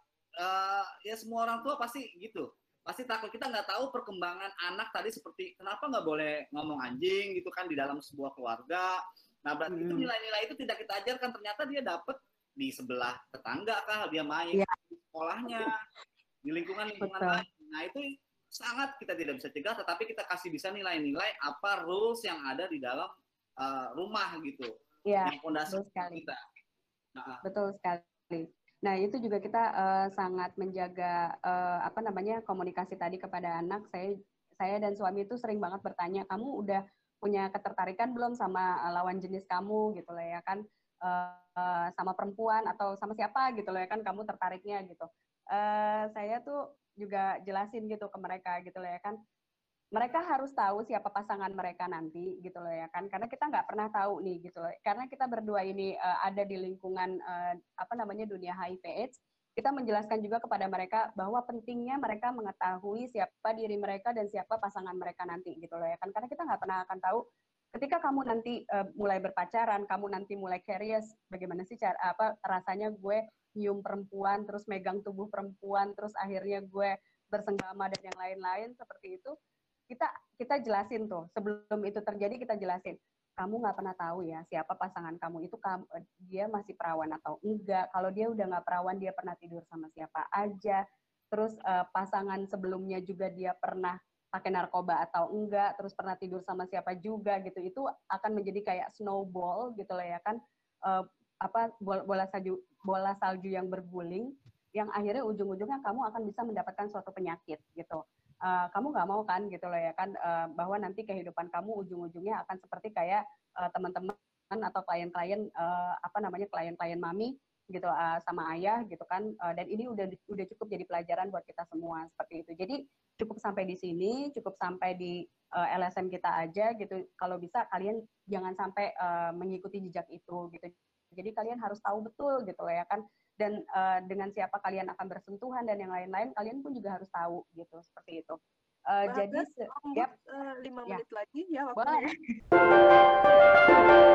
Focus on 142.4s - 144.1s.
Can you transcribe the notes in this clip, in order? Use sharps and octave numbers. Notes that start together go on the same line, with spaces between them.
F4 A4 C5 F5
D5 G5
G5 C6
D5 G5
F5
F5
F4 A4 C5 F5 A5
D5 G5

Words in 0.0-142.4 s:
uh, ya semua orang tua pasti gitu. Pasti takut kita nggak tahu perkembangan anak tadi seperti kenapa nggak boleh ngomong anjing gitu kan di dalam sebuah keluarga. Nah, berarti hmm. itu nilai-nilai itu tidak kita ajarkan ternyata dia dapat di sebelah tetangga kah dia main ya. di sekolahnya di lingkungan lingkungan lain. Nah, itu sangat kita tidak bisa cegah tetapi kita kasih bisa nilai-nilai apa rules yang ada di dalam uh, rumah gitu. Iya. Yang fondasi sekali. kita. Nah, betul sekali. Nah, itu juga kita uh, sangat menjaga uh, apa namanya komunikasi tadi kepada anak. Saya saya dan suami itu sering banget bertanya, "Kamu udah punya ketertarikan belum sama uh, lawan jenis kamu?" gitu lah ya kan. Uh, sama perempuan atau sama siapa gitu loh ya kan kamu tertariknya gitu. Uh, saya tuh juga jelasin gitu ke mereka gitu loh ya kan mereka harus tahu siapa pasangan mereka nanti gitu loh ya kan. Karena kita nggak pernah tahu nih gitu loh. Karena kita berdua ini uh, ada di lingkungan uh, apa namanya dunia HIV AIDS kita menjelaskan juga kepada mereka bahwa pentingnya mereka mengetahui siapa diri mereka dan siapa pasangan mereka nanti gitu loh ya kan. Karena kita nggak pernah akan tahu ketika kamu nanti uh, mulai berpacaran kamu nanti mulai curious bagaimana sih cara apa rasanya gue nyium perempuan terus megang tubuh perempuan terus akhirnya gue bersenggama dan yang lain-lain seperti itu kita kita jelasin tuh. Sebelum itu terjadi kita jelasin. Kamu nggak pernah tahu ya siapa pasangan kamu. Itu kamu, dia masih perawan atau enggak. Kalau dia udah nggak perawan dia pernah tidur sama siapa aja. Terus uh, pasangan sebelumnya juga dia pernah pakai narkoba atau enggak. Terus pernah tidur sama siapa juga gitu. Itu akan menjadi kayak snowball gitu lah ya kan. Uh, apa bola salju bola salju yang berguling yang akhirnya ujung-ujungnya kamu akan bisa mendapatkan suatu penyakit gitu uh, kamu nggak mau kan gitu loh ya kan uh, bahwa nanti kehidupan kamu ujung-ujungnya akan seperti kayak uh, teman-teman atau klien-klien uh, apa namanya klien-klien mami gitu uh, sama ayah gitu kan uh, dan ini udah udah cukup jadi pelajaran buat kita semua seperti itu. Jadi cukup sampai di sini cukup sampai di uh, LSM kita aja gitu. Kalau bisa kalian jangan sampai uh, mengikuti jejak itu gitu. Jadi kalian harus tahu betul gitu loh ya kan dan uh, dengan siapa kalian akan bersentuhan dan yang lain-lain kalian pun juga harus tahu gitu seperti itu. Uh, jadi yep. uh, lima ya. menit lagi ya waktunya.